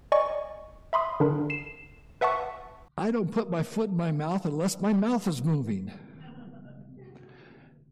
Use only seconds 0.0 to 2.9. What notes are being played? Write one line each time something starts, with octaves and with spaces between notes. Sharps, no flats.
D5 D#5 G#5 C#6
E5 B5 C6 D#6
D3 D4 A#4
C7 E7
B4 E5 F#5 A5 C#6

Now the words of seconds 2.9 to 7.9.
I don't put my foot in my mouth unless my mouth is moving.